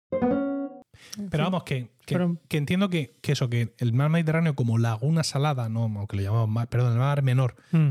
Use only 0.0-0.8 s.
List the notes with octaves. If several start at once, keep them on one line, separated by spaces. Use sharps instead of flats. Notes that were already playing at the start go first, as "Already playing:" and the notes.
C5
B3
C#4